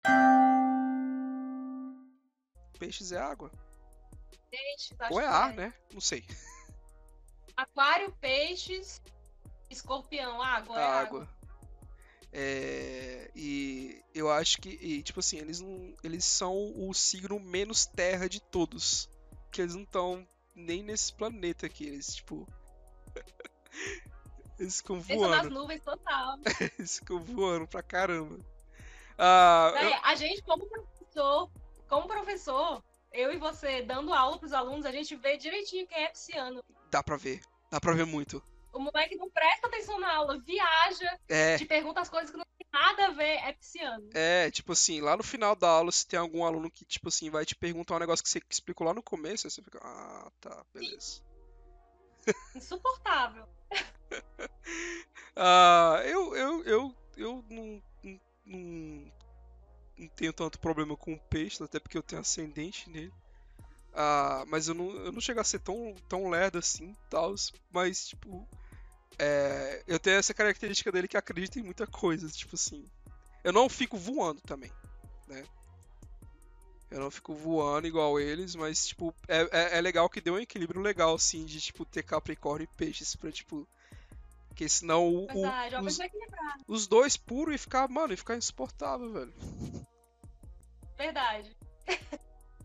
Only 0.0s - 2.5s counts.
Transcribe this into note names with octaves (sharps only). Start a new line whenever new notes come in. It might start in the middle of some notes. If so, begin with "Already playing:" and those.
C4 D4 E5 G5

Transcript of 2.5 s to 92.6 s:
Peixes é água. Peixes, acho Ou é que ar, né? Não sei. Aquário, peixes, escorpião, água. é água. água. É, e eu acho que, e, tipo assim, eles não, eles são o signo menos terra de todos, que eles não estão nem nesse planeta aqui, eles tipo Eles ficam Pensa nas voando. nuvens total. Eles ficam voando pra caramba. Ah, eu- É, a gente, como professor, como professor, eu e você dando aula pros alunos, a gente vê direitinho quem é pisciano. dá pra ver. Dá pra ver muito. O moleque não presta atenção na aula, viaja, É, te pergunta as coisas que não tem nada a ver, é pisciano. é, tipo assim, lá no final da aula, se tem algum aluno que, tipo assim, vai te perguntar um negócio que você explicou lá no começo, aí você fica, ah, tá, beleza. Insuportável. Ah, eu, eu, eu, eu não, não, não, não tenho tanto problema com o peixe, até porque eu tenho ascendente nele. Ah, mas eu não, eu não chego a ser tão, tão lerdo assim, tal, mas, tipo, é, eu tenho essa característica dele que acredita em muita coisa, tipo assim. Eu não fico voando também, né? Eu não fico voando igual eles, mas, tipo, é, é, é legal que deu um equilíbrio legal, assim, de, tipo, ter Capricórnio e Peixes pra, tipo... Porque senão o, o- é uma os, os dois puros e ficar, mano, e ficar insuportável, velho. Verdade.